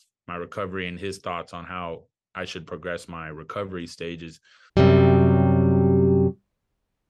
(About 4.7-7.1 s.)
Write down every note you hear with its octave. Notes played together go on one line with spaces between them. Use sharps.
F#2 C3 F#3 G3